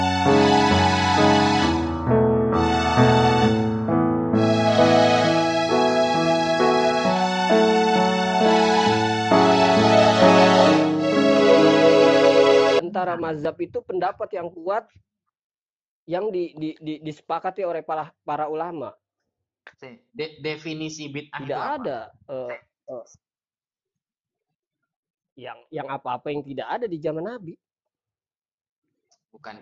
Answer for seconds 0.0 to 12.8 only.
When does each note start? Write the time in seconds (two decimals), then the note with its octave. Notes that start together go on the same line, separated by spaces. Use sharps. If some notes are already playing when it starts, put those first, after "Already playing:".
Already playing: F#2 F#5 A5
0.25 C#3 G#3 D#4 G#5 B5
0.71 F#2 F#5 A5
1.16 C#3 G#3 D#4 G#5 B5
1.62 E2
2.07 B2 A3
2.52 E2 F#5 A5
2.97 B2 A3
3.42 A2
3.88 E3 B3
4.33 A2 E5 G#5
4.63 D#5 F#5
4.78 E3 B3
4.93 E5 G#5
5.24 E3
5.69 B3 F#4 A4
6.14 E3
6.59 B3 F#4 A4
7.05 F#3 F#5 A5
7.50 A3 E4
7.95 F#3 F#5 A5
8.40 A3 E4 G#5 B5
8.86 A2 F#5 A5
9.31 F#3 C#4 E4 G#4 E5 G#5
9.76 A2 D#5 F#5
10.06 C#5 E5
10.22 F#3 C#4 E4 G#4
10.37 C#5 E5
10.67 D#3
10.97 C#5 E5
11.12 G#3 C#4
11.27 G#4 B4
11.57 D#3 G#4 B4
12.03 C#4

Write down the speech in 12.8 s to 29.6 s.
antara mazhab itu pendapat yang kuat yang di, di, di, disepakati oleh para, para ulama. De, definisi bid'ah tidak ada uh, uh, yang yang apa-apa yang tidak ada di zaman Nabi. Bukan